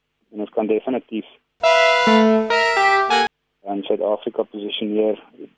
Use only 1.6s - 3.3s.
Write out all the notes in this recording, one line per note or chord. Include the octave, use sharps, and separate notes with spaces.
B4 E5 F5
A3
A#4 E5
G4
A#3 A4 F#5 G#5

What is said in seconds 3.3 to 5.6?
in um, Suid-Afrika posisioneer